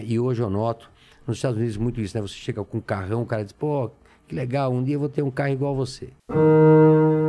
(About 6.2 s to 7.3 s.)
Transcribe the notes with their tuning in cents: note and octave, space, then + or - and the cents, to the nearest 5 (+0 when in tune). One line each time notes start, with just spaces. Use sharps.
D#3 +5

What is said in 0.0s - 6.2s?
E hoje eu noto, nos Estados Unidos, muito isso, né? Você chega com um carrão, o cara diz, pô, que legal, um dia eu vou ter um carro igual a você.